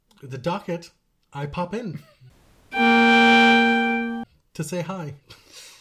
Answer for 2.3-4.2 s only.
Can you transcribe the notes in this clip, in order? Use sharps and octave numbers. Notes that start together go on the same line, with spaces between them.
A#3 G5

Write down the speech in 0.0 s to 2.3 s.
the docket, I pop in